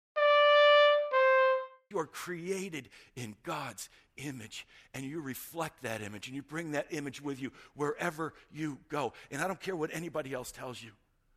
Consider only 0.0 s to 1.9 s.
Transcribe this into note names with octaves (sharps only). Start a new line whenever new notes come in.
D5
C5